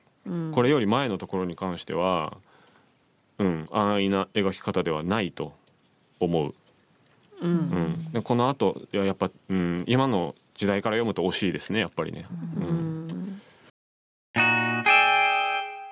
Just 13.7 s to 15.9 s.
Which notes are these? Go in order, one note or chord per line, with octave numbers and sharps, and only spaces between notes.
A#2 D#4 F#4
G#4 D5 E5 G5